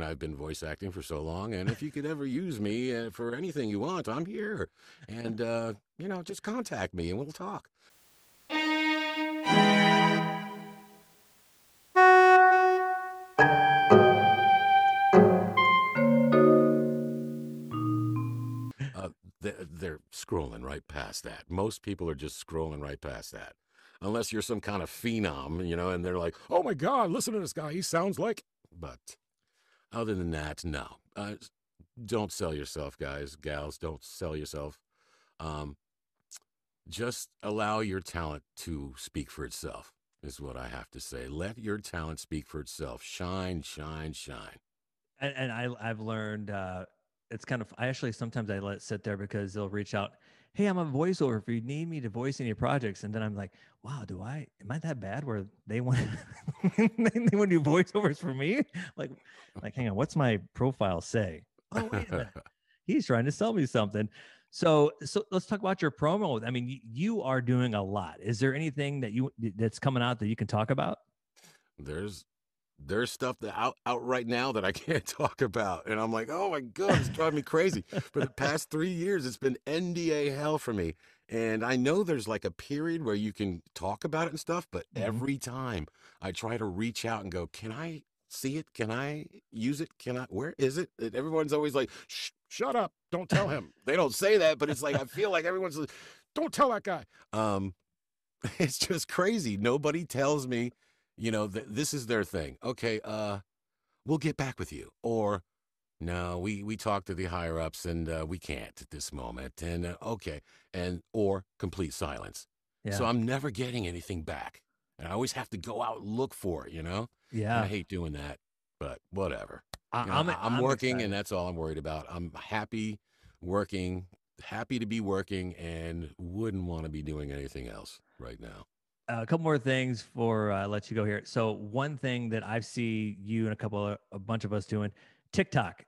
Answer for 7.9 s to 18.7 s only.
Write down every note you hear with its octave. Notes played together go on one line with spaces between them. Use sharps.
D#4
E3 G#3 G5 B5
F#4
F#4
D3 G5 G#5 A#5
G#2 B2 F3
G#2 F3 F#3
C6
D3 A#3 C5 C#5
D#4 F#4 A4 C5 C#5 D#5
A#2 D#4
C4